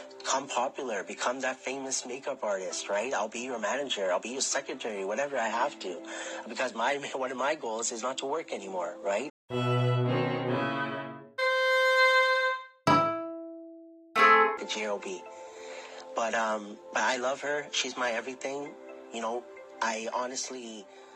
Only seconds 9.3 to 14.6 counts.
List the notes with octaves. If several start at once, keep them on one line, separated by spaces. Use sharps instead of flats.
B2 B4 E5
D#3 C4 C#4
A#2 C#3 E4
C5
E4
A3 C4 G#4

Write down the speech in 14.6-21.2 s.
The JOB. But, um, but I love her. She's my everything. You know, I honestly,